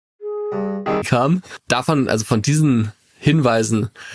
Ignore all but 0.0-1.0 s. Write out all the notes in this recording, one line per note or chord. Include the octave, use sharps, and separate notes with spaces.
G#4
G2
D#3 G3 C4 E4 G#4